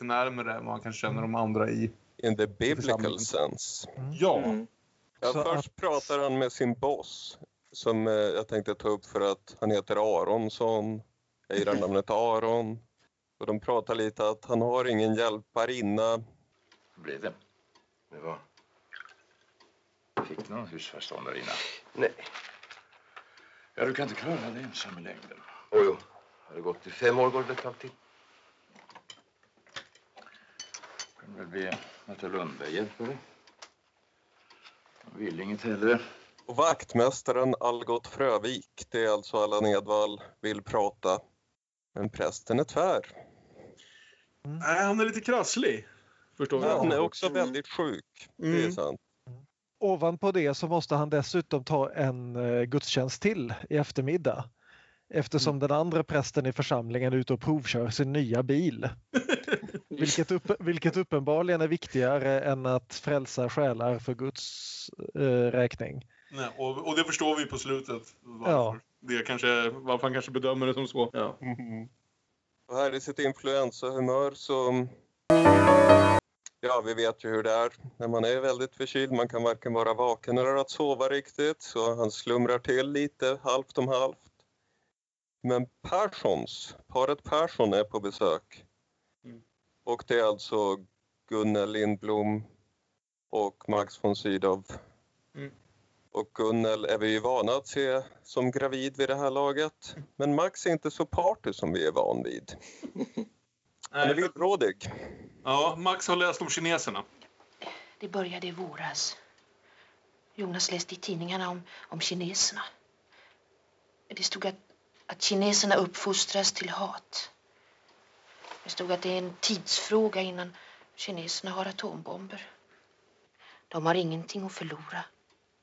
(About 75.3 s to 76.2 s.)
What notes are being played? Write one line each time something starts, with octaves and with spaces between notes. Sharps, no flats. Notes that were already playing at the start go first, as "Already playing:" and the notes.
Already playing: E3 D#5
G2 D5
G2 C#5
G2 D#5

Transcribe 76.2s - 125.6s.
Ja, vi vet ju hur det är när man är väldigt förkyld. Man kan varken vara vaken eller att sova riktigt. Så han slumrar till lite, halvt om halvt. Men Perssons, paret Persson är på besök. Mm. Och det är alltså Gunnel Lindblom och Max von Sydow. Mm. Och Gunnel är vi ju vana att se som gravid vid det här laget. Men Max är inte så party som vi är van vid. Han är villrådig. ja, Max har läst om kineserna. Det började i våras. Jonas läste i tidningarna om, om kineserna. Det stod att, att kineserna uppfostras till hat. Det stod att det är en tidsfråga innan kineserna har atombomber. De har ingenting att förlora.